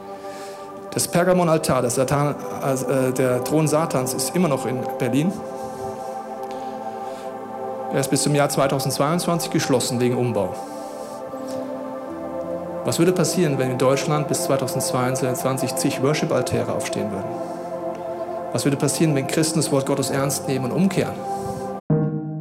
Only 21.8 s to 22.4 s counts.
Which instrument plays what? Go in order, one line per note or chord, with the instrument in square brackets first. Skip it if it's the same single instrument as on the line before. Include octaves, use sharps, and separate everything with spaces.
[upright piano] D#3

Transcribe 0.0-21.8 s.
Das Pergamonaltar, Satan, äh, der Thron Satans, ist immer noch in Berlin. Er ist bis zum Jahr 2022 geschlossen wegen Umbau. Was würde passieren, wenn in Deutschland bis 2022 zig Worship-Altäre aufstehen würden? Was würde passieren, wenn Christen das Wort Gottes ernst nehmen und umkehren?